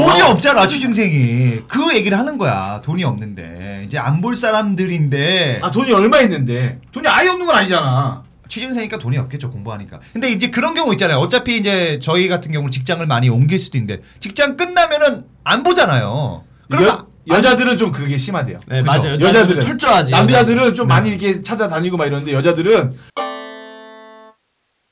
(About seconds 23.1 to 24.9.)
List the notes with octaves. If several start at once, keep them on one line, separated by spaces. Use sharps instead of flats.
A3 C4 D5 C#6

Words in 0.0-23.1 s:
돈이 없잖아 취준생이 그 얘기를 하는 거야 돈이 없는데 이제 안 볼 사람들인데 아 돈이 얼마 있는데 돈이 아예 없는 건 아니잖아. 취준생이니까 돈이 없겠죠 공부하니까 근데 이제 그런 경우 있잖아요 어차피 이제 저희 같은 경우 직장을 많이 옮길 수도 있는데 직장 끝나면은 안 보잖아요 그러면 여, 여자들은 좀 그게 심하대요. 네, 그죠? 맞아요. 여자들은 철저하지. 남자들은 좀 많이 이렇게 찾아다니고 막 이러는데 여자들은